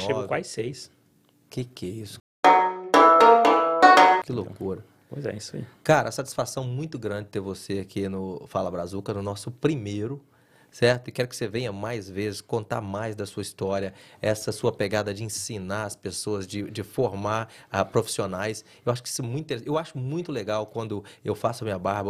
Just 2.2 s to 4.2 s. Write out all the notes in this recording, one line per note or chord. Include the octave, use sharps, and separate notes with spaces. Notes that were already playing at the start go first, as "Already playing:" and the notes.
F#3
E3
A#3
E3
F#4
F#3